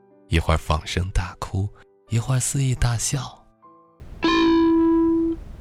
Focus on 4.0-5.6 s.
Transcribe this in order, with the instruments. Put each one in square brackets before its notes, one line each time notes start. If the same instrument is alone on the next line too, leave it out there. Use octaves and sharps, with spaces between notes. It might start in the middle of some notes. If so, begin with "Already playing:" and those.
[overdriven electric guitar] E4 C6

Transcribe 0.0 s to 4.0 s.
一会儿放声大哭，一会儿肆意大笑。